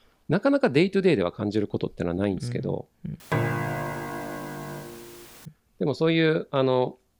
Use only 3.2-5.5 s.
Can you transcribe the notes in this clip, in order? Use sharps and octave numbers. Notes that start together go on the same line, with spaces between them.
G1 A#2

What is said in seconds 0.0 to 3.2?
なかなか day to day では感じることってのはないんですけど、